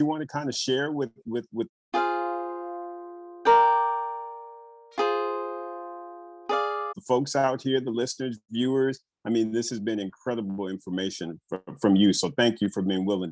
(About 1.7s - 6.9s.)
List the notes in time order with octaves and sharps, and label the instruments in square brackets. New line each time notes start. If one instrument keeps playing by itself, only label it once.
[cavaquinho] F4 G#4 C5 F5
A#4 D5 G5
F4 G#4 C5
G#4 D5 F5